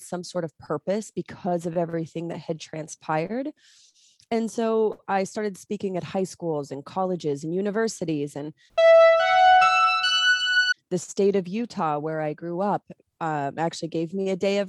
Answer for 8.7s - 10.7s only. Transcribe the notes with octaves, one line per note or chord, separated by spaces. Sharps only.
E5
F#5
E6
F#6